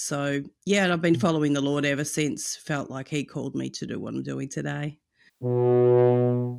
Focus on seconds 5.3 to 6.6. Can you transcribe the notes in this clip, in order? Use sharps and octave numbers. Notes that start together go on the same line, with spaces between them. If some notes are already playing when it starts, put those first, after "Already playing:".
B2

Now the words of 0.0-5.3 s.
So yeah, and I've been following the Lord ever since. Felt like He called me to do what I'm doing today.